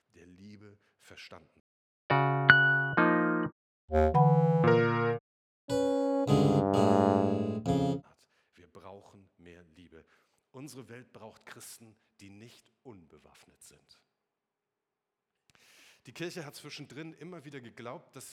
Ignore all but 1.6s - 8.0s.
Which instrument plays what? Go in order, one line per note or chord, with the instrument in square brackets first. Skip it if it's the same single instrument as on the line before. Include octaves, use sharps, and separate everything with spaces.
[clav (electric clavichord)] C#3 F#4 D5
[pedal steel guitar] F#6
[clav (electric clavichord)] F3 A#3 D#4
[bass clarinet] D#2
[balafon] D3 F#5 B5 [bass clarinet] E3
[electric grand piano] A#2 A#4
[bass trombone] C#4 [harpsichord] B4
[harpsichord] C#2 D3 G#3 [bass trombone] G2
[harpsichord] A2 G#3
F2 C#3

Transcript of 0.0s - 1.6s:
der Liebe verstanden